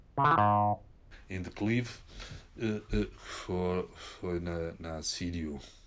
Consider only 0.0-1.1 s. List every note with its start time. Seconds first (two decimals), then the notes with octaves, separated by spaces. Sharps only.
0.18 C#3
0.24 D3
0.31 E3
0.38 G#2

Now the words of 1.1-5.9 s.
em declive, eh, eh, foi, foi na, na Assírio,